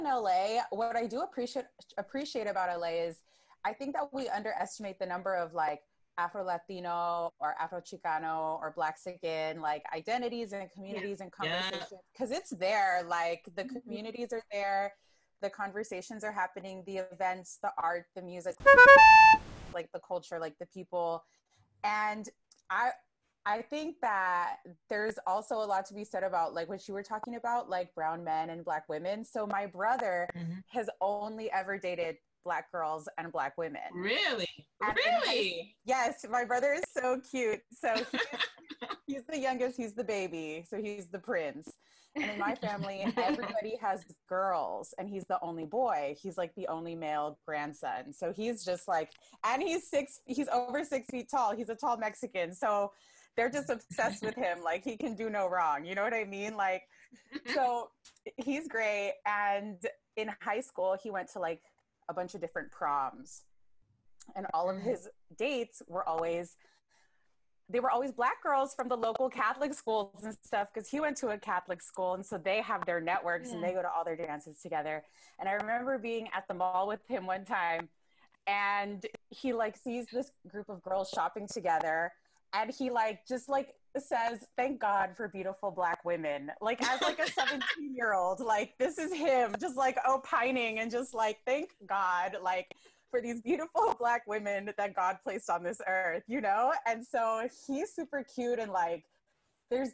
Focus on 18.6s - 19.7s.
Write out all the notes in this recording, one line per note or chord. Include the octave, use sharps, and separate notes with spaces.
C#5
B4
C#5
A5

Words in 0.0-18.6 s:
LA, what I do appreciate appreciate about LA is I think that we underestimate the number of like Afro Latino or Afro Chicano or Black skin like identities and communities yeah. and conversations because yeah. it's there. Like the mm-hmm. communities are there, the conversations are happening, the events, the art, the music,